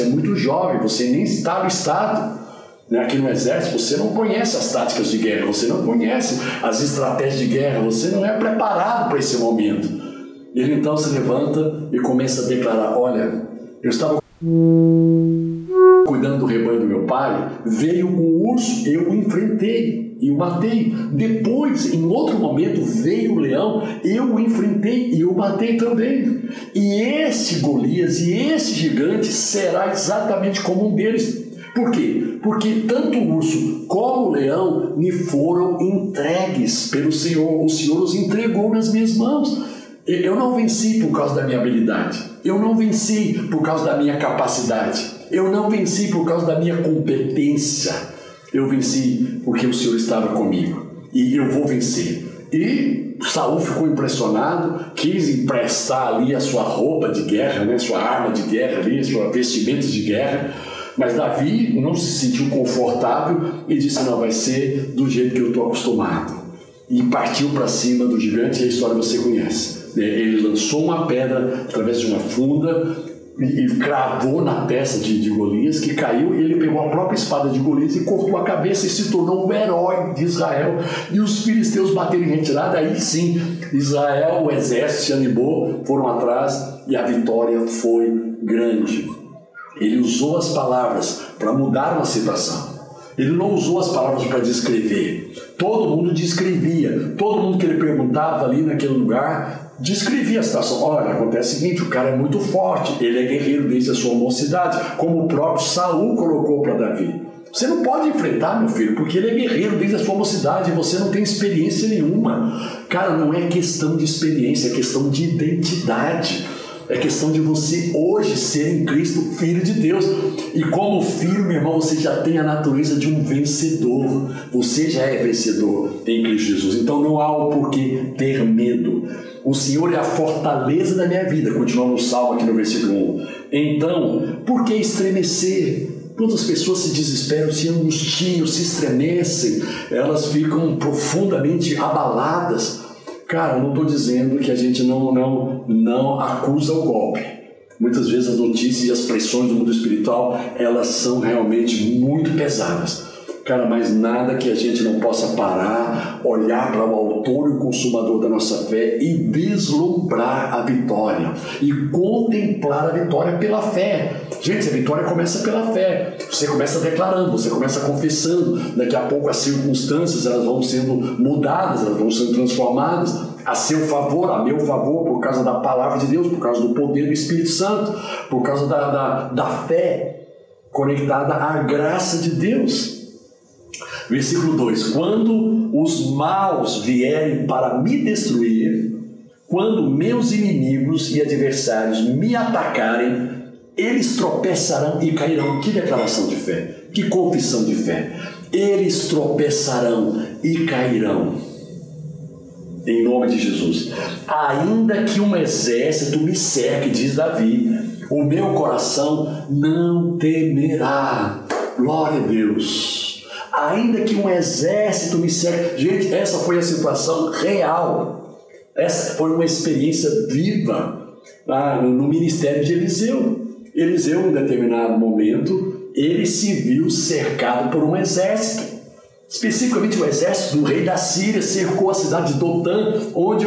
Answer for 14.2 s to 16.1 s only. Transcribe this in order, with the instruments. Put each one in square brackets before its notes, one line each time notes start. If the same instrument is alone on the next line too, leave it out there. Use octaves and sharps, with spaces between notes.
[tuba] E3
[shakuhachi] F#4